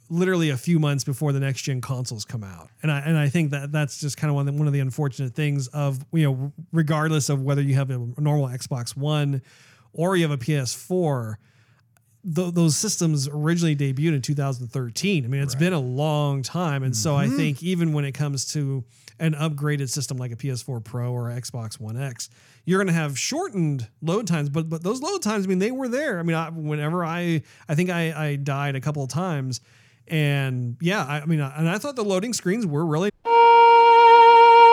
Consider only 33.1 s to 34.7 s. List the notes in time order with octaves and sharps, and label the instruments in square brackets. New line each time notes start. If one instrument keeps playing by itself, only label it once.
[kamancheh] A#4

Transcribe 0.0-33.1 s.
literally a few months before the next gen consoles come out, and I and I think that that's just kind of one of the, one of the unfortunate things of you know, regardless of whether you have a normal Xbox One or you have a PS4. Those systems originally debuted in 2013. I mean, it's been a long time, and so I mm-hmm. think even when it comes to an upgraded system like a PS4 Pro or Xbox One X, you're going to have shortened load times. But but those load times, I mean, they were there. I mean, I, whenever I I think I I died a couple of times. And yeah, I, I mean, and I thought the loading screens were really